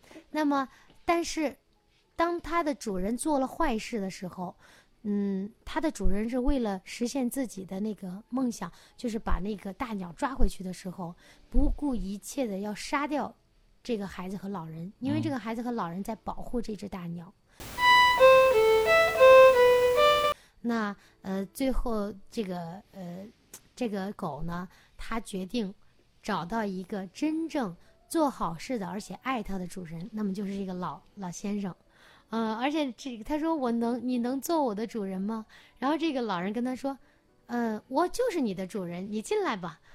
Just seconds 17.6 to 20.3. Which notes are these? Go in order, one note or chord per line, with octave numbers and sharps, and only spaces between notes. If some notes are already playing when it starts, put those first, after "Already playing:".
B5
C5
A4
E5
C5
B4
D5